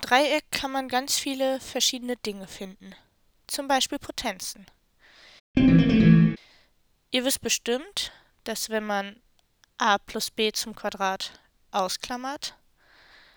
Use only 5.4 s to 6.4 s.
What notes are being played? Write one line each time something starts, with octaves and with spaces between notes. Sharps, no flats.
C4
E3
A#3
A3
E3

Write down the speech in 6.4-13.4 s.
Ihr wisst bestimmt, dass wenn man a plus b zum Quadrat ausklammert,